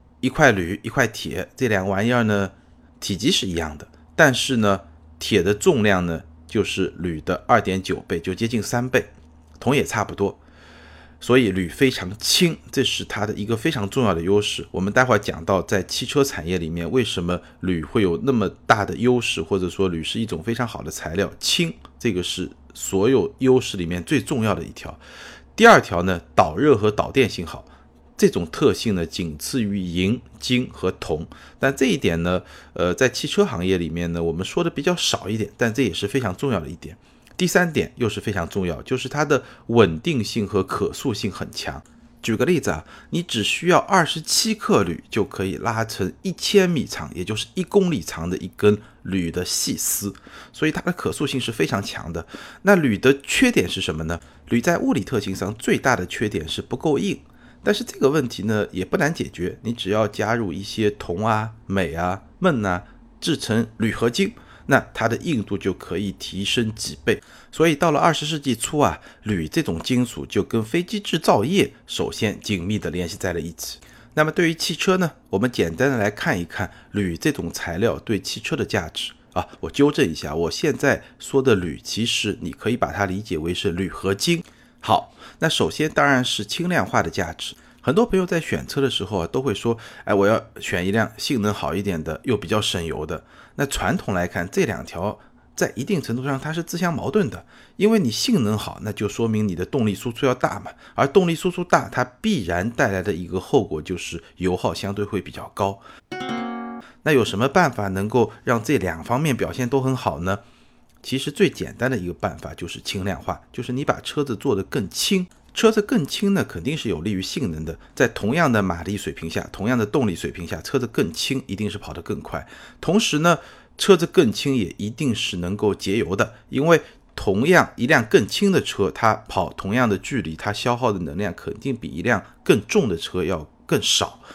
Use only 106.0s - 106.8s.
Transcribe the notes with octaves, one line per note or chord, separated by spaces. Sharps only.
F#4
C4
A#3
C#4